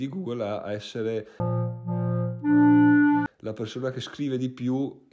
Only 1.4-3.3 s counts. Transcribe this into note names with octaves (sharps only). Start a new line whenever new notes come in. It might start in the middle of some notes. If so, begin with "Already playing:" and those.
Already playing: A#2 F3
A#2 F3
A#2 F3 D4
A#2 F3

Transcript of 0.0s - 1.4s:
di Google a, a essere